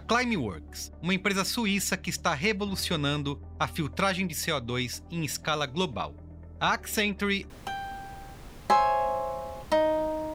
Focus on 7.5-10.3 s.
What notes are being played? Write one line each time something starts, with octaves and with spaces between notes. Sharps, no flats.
G5
C5 C#5 E5 G#5
D#4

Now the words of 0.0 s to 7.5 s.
Climeworks, uma empresa suíça que está revolucionando a filtragem de CO2 em escala global. A Accenture